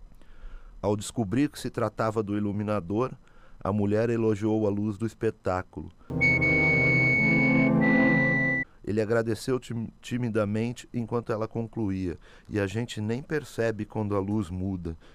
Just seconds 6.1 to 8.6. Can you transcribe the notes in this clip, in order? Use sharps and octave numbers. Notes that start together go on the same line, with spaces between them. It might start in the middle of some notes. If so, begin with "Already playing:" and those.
Already playing: E2 C3 D#3
C#7
C#7
C#3 E3 A3 C4
B6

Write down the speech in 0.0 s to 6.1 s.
Ao descobrir que se tratava do iluminador, a mulher elogiou a luz do espetáculo.